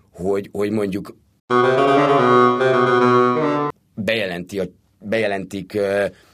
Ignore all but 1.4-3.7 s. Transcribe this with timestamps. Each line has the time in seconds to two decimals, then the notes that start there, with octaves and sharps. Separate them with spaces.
1.50 B2
1.63 C3
1.77 C#3
1.87 C#3
1.97 D3
2.08 C#3
2.18 B2
2.60 C3
2.73 B2
2.86 B2
3.00 B2
3.35 D#3
3.41 D3